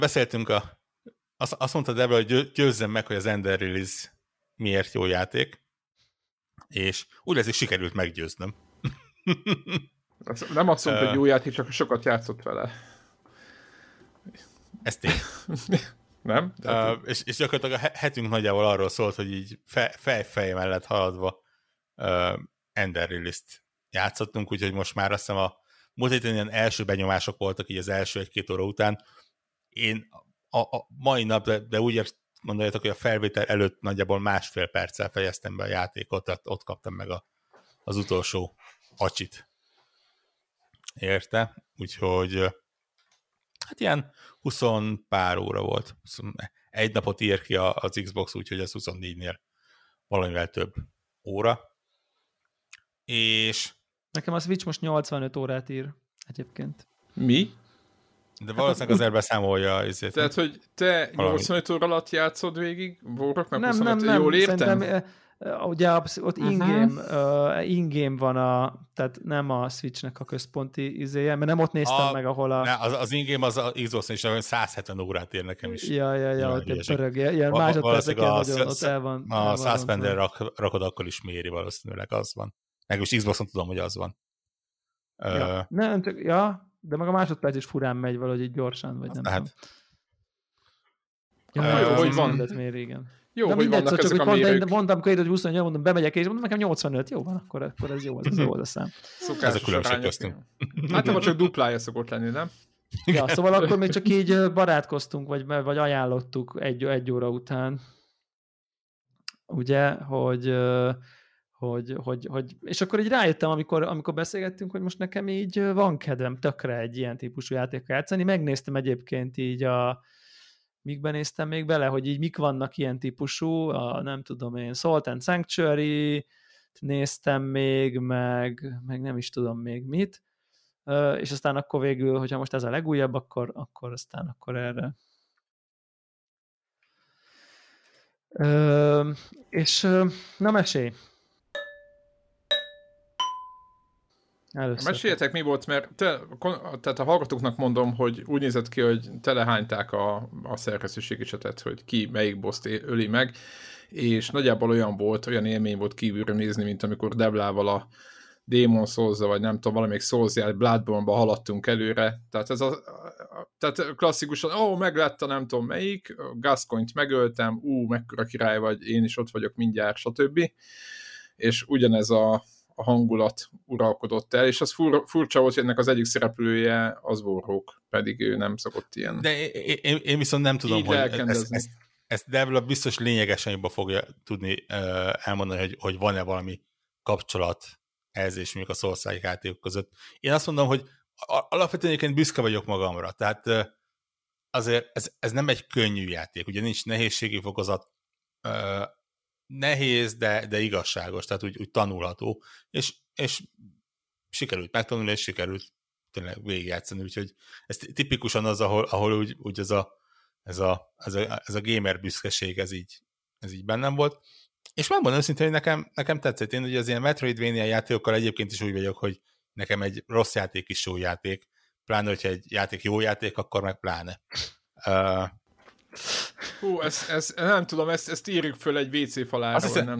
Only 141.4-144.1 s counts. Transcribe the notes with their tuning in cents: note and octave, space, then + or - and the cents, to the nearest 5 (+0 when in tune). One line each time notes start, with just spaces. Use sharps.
D5 -20
D5 -10
B5 +40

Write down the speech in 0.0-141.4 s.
beszéltünk a... Azt, azt mondta Debra, hogy győ- győzzem meg, hogy az Ender Release miért jó játék. És úgy lesz, hogy sikerült meggyőznöm. nem azt mondta, hogy jó játék, csak sokat játszott vele. Ez tény. Nem? Uh, és, és gyakorlatilag a he- hetünk nagyjából arról szólt, hogy így fe, fej-fej mellett haladva uh, Ender Release-t játszottunk, úgyhogy most már azt hiszem a múlt héten ilyen első benyomások voltak így az első egy-két óra után. Én a, a mai nap, de, de úgy gondoljátok, hogy a felvétel előtt nagyjából másfél perccel fejeztem be a játékot, tehát ott kaptam meg a, az utolsó acsit. Érte? Úgyhogy hát ilyen 20 pár óra volt. 20 Egy napot ír ki a- az Xbox, úgyhogy az 24-nél valamivel több óra. És Nekem a Switch most 85 órát ír egyébként. mi? de valószínűleg azért beszámolja ezért. Tehát, hogy te Valami. 85 óra alatt játszod végig, Warhawk meg Nem, 25, nem, nem. jól értem? Szerintem, eh, ugye ott Mhm. in-game, uh, in-game van a, tehát nem a Switchnek a központi izéje, mert nem ott néztem A- meg, ahol a... Ne, az, az ingame az a Xbox is olyan 170 órát ér nekem is. Ja, ja, ja, ott egy pörög, ilyen másodperceken nagyon ott el van. A Suspender rak, rakod akkor is méri valószínűleg, az van. Meg most Xboxon tudom, hogy az van. Ja. Nem, csak, ja, de meg a másodperc is furán megy valahogy így gyorsan, vagy nem lehet. tudom. Ja, jó, hogy van. Mér, igen. Jó, de hogy mindegy, vannak szóval csak ezek hogy a mondtam, mérők. mondtam két, hogy 28, mondom, bemegyek, és mondom, nekem 85, jó van, akkor, akkor ez jó, ez jó az a szám. Szokásos Ez a különbség köztünk. Hát nem, csak duplája szokott lenni, nem? Ja, szóval akkor még csak így barátkoztunk, vagy, vagy ajánlottuk egy, egy óra után, ugye, hogy, hogy, hogy, hogy, és akkor így rájöttem, amikor, amikor beszélgettünk, hogy most nekem így van kedvem tökre egy ilyen típusú játékkal játszani. Megnéztem egyébként így a, mikben néztem még bele, hogy így mik vannak ilyen típusú, a nem tudom én, Salt and Sanctuary, néztem még, meg, meg nem is tudom még mit, és aztán akkor végül, hogyha most ez a legújabb, akkor, akkor aztán akkor erre. És na mesélj,